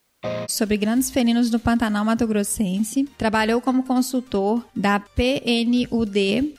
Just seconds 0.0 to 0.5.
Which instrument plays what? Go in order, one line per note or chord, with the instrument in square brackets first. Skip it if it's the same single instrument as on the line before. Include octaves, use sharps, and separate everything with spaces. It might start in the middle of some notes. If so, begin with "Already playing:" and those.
[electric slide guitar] A#2 F3 G#3 [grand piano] C5 D#5